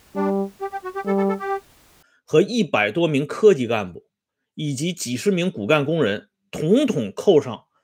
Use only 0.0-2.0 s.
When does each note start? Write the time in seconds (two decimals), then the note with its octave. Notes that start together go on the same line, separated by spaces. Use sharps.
0.16 G3 D4
0.61 G4
0.72 G4
0.84 F#4
0.95 G4
1.06 G3 A4
1.17 A4
1.29 A4
1.40 G4